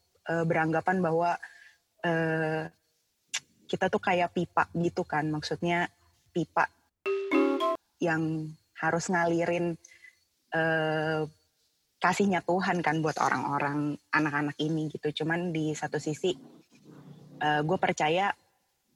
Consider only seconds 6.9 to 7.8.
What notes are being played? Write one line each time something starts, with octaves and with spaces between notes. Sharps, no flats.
G4
C#4 D#4 F4 G4
E5 C6